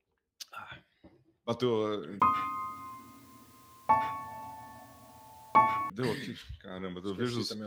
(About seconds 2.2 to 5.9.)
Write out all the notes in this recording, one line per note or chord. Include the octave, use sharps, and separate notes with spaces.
C6 D#6
A5 C#6
A5 C#6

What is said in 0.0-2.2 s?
Ah, bateu.